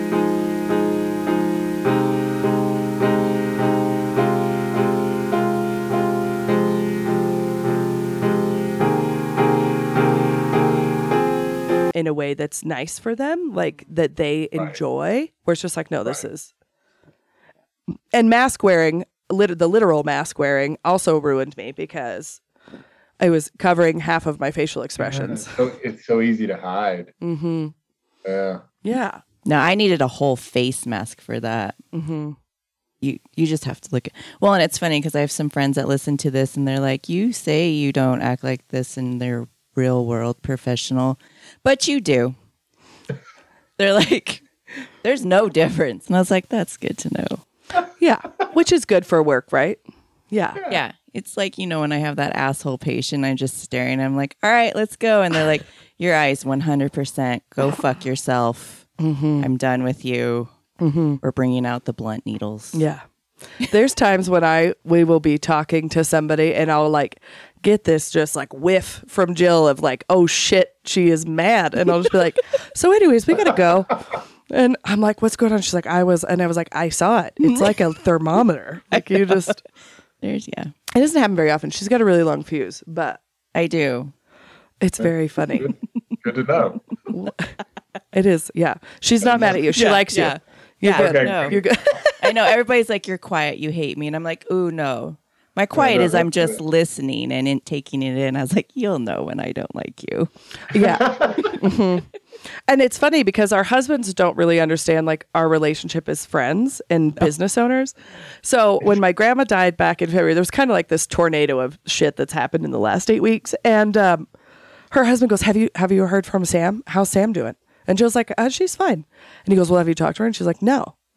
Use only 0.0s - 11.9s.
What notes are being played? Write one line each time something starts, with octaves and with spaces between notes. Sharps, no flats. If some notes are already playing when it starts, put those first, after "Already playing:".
Already playing: F3 G#3 D#4 G#4
F3 G#3 D#4 G#4
F3 G#3 D#4 G#4
F3 G#3 D#4 G#4
C3 G#3 D#4
C3 G#3 D#4
C3 G#3 D#4
C3 G#3 D#4
C3 G#3 F4
C3 G#3 F4
C3 G#3 F4
C3 G#3 F4
C3 F3 G#3
C3 F3 G#3
C3 F3 G#3
C3 F3 G#3
C3 D#3 A#3 G#4
C3 D#3 A#3 G#4
C3 D#3 A#3 G#4
C3 D#3 A#3 G#4
F3 C4 G#4
F3 C4 G#4